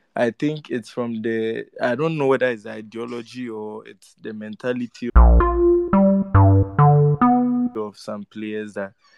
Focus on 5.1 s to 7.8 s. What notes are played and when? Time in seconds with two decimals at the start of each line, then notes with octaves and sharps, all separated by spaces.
5.16 A#1
5.40 F4
5.93 G3
6.34 G2
6.79 D3
7.21 B3